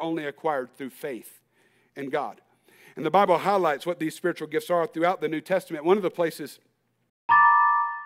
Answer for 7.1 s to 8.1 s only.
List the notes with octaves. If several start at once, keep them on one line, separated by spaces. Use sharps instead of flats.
A#5 B5 D6 A6